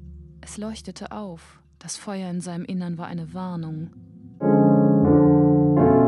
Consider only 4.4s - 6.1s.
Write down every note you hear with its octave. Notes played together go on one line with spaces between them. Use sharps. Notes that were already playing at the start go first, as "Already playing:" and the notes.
Already playing: D3 F3 G#3 C#4
F2 D3 F3
B2 A3 C#4 F4